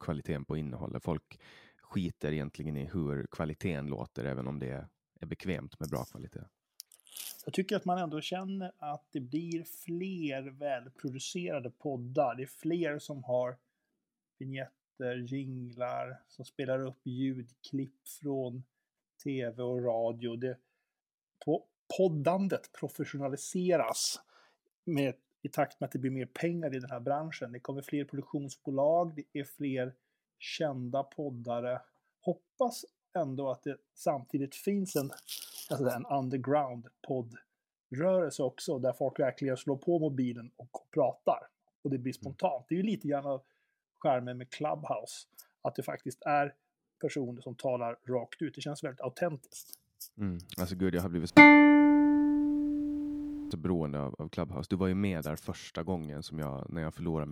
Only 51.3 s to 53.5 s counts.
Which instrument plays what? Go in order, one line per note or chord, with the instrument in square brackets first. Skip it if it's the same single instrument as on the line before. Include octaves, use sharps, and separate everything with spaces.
[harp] D4 C7